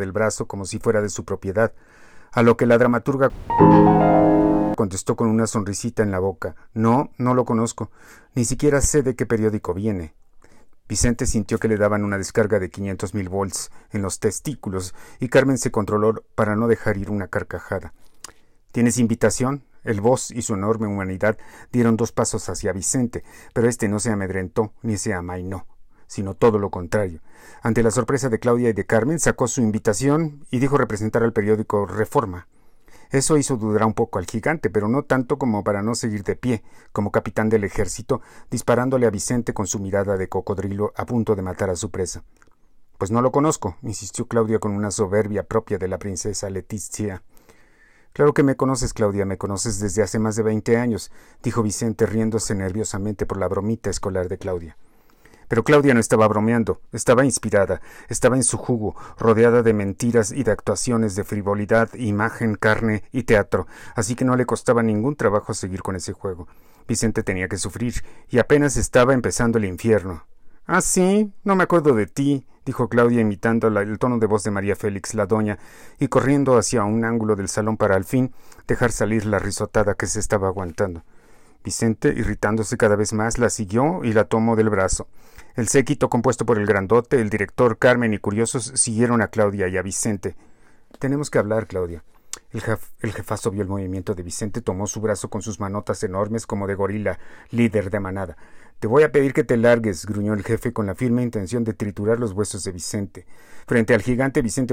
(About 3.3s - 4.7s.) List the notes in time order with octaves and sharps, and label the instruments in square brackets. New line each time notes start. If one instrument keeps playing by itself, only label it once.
[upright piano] A#5
[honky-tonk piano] G#2 E3 G#3 C4 [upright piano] A5 B5
[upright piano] G#5 A#5
F#5 G#5
D#5 F5
E5 F#5